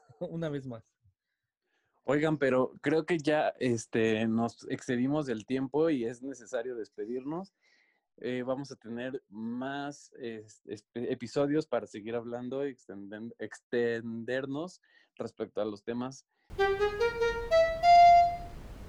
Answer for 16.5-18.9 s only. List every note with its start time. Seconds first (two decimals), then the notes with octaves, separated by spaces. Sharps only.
16.58 G4
16.79 G#4
17.00 A#4
17.20 A#4
17.51 E5
17.83 F5